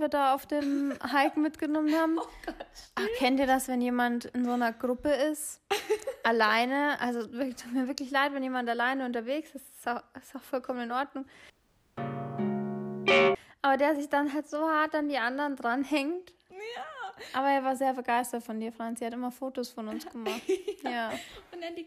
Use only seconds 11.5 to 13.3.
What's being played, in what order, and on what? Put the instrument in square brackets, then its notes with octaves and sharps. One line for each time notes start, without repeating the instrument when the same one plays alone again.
[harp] G2 A#2 C#3
G#3 F#4 A#4
[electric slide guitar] G4 C#5 [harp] F5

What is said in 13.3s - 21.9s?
Aber der sich dann halt so hart an die anderen dranhängt. Ja. Aber er war sehr begeistert von dir, Franz. Er hat immer Fotos von uns gemacht. ja. Und dann die